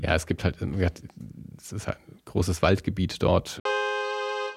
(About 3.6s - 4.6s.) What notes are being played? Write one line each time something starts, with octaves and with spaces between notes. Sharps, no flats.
G#4 C5